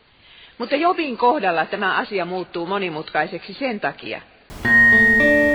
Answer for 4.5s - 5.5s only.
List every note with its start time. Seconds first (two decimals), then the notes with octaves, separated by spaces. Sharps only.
4.65 A#2 A#6
4.92 A3
5.20 D4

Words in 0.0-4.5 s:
Mutta Jobin kohdalla tämä asia muuttuu monimutkaiseksi sen takia,